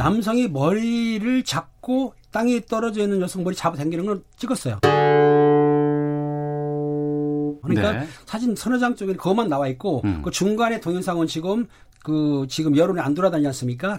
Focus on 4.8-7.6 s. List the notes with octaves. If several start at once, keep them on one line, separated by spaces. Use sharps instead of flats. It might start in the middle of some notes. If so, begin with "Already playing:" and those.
D3 F#4 G#4